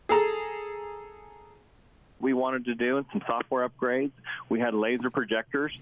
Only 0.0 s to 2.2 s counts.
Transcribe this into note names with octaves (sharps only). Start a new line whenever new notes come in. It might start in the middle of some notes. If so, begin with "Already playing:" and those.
G#4 A4 A#5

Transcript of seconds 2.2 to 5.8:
we wanted to do and some software upgrades. We had laser projectors